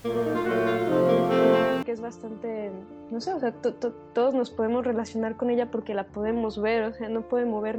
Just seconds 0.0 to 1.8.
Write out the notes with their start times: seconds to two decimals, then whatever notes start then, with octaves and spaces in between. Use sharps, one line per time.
0.04 A#2 F#3 A3 A#3
0.15 A#3
0.25 D#4
0.35 F4
0.44 A#2 F#3 A3 F#4
0.65 F4
0.86 C3 F3 A3 D#4
1.07 A#3
1.27 C3 F3 A3 C4
1.39 A#3
1.51 C4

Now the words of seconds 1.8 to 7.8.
que es bastante no sé, o sea, todos nos podemos relacionar con ella porque la podemos ver, o sea, no puede mover